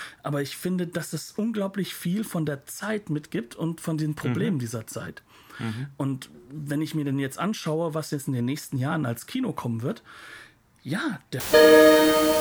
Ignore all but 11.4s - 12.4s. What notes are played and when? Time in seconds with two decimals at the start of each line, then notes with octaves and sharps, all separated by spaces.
11.54 D#4 A#4 D#5 G#6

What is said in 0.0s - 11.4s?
aber ich finde, dass es unglaublich viel von der Zeit mitgibt und von den Problemen mhm. dieser Zeit. Mhm. Und wenn ich mir denn jetzt anschaue, was jetzt in den nächsten Jahren als Kino kommen wird, ja, der